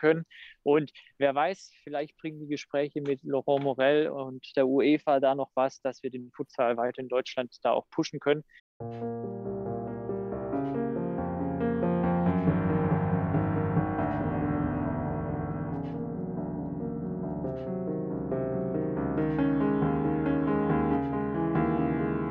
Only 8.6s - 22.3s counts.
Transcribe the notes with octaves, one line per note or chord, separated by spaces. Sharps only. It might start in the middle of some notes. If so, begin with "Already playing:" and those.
A#2
A#3
G3
C2
A#2
A#3
G3
C2
C#3
A#3
F3
F2
C#3
A#3
F3
F2
F#2
G#1
D#3
G#1
F#2
G#1
D#3
G#1
D2
E1
D3
E1
D2
E1
D3
E1
C#3
A#3
F#3
D2
C#3
A#3
F#3
D2
C3
F#3
D#3
C#2
C3
F#3
D#3
C#2
D#3
C#4
G#3
D#2
D#3
C#4
G#3
D#2
C#3
G#3
E3
D#2
C#3
G#3